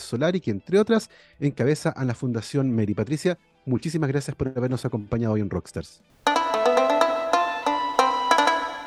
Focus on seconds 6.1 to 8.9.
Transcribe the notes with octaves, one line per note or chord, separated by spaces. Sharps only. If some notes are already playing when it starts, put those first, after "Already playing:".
D4
E4 E5
A3
B3
C4
D4
E4
F4 A5
D4 B5
C4 B5
E4
D4
E4